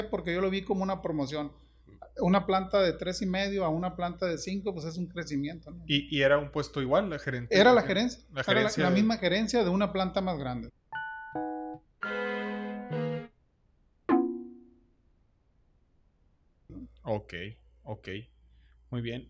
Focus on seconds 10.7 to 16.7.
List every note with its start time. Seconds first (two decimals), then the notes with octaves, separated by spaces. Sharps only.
10.93 A5 F#6
11.35 D#4 B4 F#5 G#5
12.03 G#3 B3 G#4 B4 C5 F6
12.90 D#3 A#3 G#4 B4
14.09 B3 C#4 E4 F4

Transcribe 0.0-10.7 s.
Porque yo lo vi como una promoción una planta de tres y medio a una planta de cinco, pues es un crecimiento. ¿no? ¿Y, era un puesto igual, la gerencia? Era la gerencia. La, gerencia la, misma gerencia de una planta más grande.